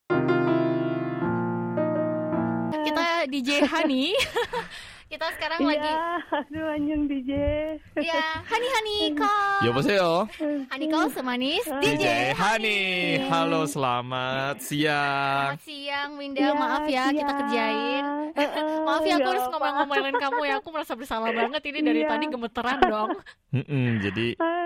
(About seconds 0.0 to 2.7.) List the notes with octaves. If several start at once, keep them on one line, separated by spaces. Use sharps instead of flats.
C3 D#3 F4
F4
E4
A#2 F3
D#4
D#4
A#2 F3 E4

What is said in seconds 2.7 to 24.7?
kita DJ Hani. kita sekarang lagi iya aduh anjing DJ ya Hani Hani call. 여보세요. Hani call semanis DJ Hani. Halo, selamat siang. Selamat siang Winda, Iya, maaf ya kita siang. kerjain. Eh, eh, maaf ya aku nggak harus apa. ngomel-ngomelin kamu ya. Aku merasa bersalah banget ini dari Iya. tadi gemeteran dong. Mm-mm, jadi Ay,